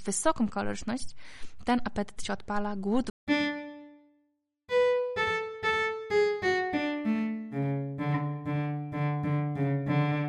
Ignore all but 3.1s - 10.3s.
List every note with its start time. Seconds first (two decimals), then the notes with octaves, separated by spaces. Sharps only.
3.28 D4
4.70 B4
5.17 A4
5.63 A4
6.11 G#4
6.42 F#4
6.73 D4
7.05 A3
7.52 C#3
7.99 D3
8.46 D3
8.93 D3
9.24 D3
9.56 C#3
9.87 D3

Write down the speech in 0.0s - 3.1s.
wysoką kaloryczność, ten apetyt się odpala, głód